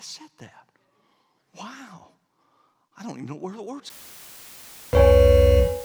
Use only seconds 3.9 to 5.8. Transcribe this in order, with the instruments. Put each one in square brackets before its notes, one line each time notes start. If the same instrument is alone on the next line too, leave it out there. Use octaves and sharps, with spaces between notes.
[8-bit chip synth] C2 F2 [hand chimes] B4 C#5 G#5